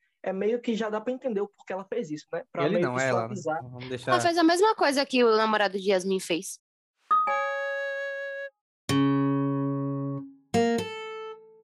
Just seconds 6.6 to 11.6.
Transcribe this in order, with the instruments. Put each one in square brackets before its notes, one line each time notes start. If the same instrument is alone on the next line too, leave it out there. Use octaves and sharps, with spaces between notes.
[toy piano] D#6
[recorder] C#5 [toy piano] G#5
[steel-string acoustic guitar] C#3
A#3
A4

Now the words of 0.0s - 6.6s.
é meio que já dá pra entender o porquê ela fez isso, né? Pra Ele meio não, que é ela. né? Vamos Ela deixar. fez a mesma coisa que o namorado de Yasmin fez.